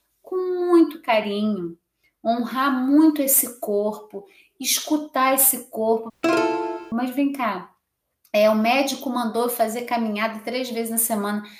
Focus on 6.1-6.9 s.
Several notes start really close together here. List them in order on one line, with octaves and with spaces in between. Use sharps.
E4 F4 A#4 A4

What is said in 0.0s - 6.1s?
com muito carinho, honrar muito esse corpo, escutar esse corpo.